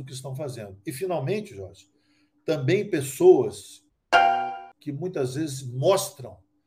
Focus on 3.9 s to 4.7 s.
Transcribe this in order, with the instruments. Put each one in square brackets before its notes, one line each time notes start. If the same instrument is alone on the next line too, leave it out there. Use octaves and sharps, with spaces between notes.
[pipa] B2 F5 G5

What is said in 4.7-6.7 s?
que muitas vezes mostram